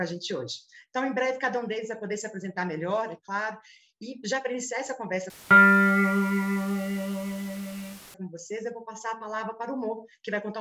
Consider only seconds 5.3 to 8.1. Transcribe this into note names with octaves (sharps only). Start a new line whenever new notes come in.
G3 F6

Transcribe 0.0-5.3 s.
a gente hoje. Então, em breve, cada um deles vai poder se apresentar melhor, é claro. E já para iniciar essa conversa